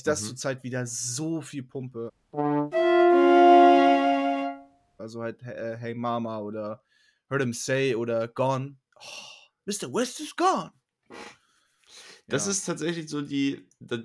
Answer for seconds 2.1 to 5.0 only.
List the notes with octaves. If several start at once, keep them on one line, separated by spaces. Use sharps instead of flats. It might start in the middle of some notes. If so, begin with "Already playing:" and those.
D3
F4 E5
C#4 F5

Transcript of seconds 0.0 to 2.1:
das Mhm. zurzeit wieder so viel pumpe.